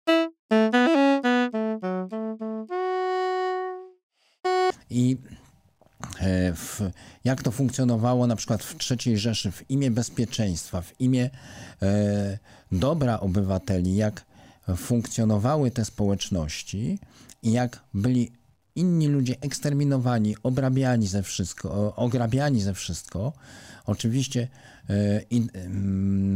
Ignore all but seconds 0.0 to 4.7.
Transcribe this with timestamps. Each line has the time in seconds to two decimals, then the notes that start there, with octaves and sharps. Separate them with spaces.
0.08 E4
0.51 A3
0.73 B3
0.87 E4
0.95 C#4
1.24 B3
1.54 A3
1.83 F#3
2.12 A3
2.41 A3
2.71 F#4
4.45 F#4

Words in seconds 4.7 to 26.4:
i E, w, jak to funkcjonowało na przykład w III Rzeszy w imię bezpieczeństwa, w imię e, dobra obywateli, jak funkcjonowały te społeczności i jak byli inni ludzie eksterminowani, obrabiani ze wszystko, ograbiani ze wszystko. Oczywiście e, in,